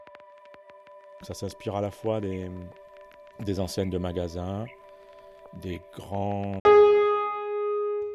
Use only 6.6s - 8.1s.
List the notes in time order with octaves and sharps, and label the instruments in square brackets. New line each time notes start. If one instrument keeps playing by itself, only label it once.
[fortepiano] G#4